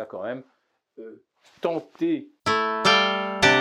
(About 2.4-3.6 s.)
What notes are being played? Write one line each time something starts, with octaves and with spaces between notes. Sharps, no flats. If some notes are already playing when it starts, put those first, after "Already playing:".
A3 E4
G3 A4 F5 G5
C3 D4 G4 F#5 A5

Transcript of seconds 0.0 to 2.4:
va quand même euh, tenter